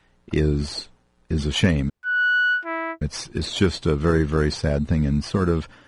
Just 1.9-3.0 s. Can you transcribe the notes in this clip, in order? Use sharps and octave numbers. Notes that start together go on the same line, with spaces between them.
F#6
E4